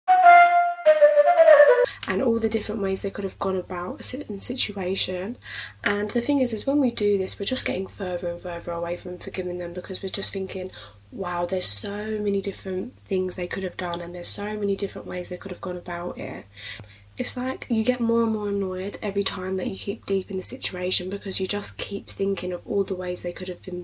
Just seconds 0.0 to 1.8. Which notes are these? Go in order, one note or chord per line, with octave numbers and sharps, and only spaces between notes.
F#5
F5
D#5
D5
D5
F5
E5
D#5
C#5
D5
B4